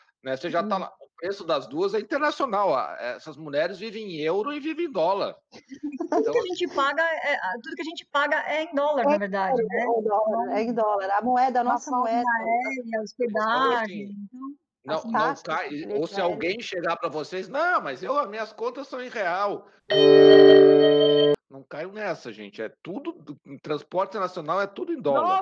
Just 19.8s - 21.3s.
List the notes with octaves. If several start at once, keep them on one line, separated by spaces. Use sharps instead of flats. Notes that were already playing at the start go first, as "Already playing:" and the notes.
D3 G4 D#5